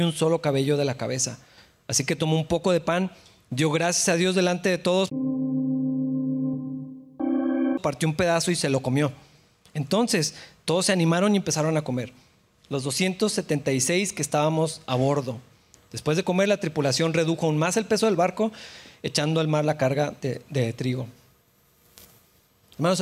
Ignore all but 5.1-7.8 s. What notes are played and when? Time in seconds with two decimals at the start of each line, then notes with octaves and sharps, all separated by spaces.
5.11 D3 C4
7.19 C4 D4 E4 C#5 G5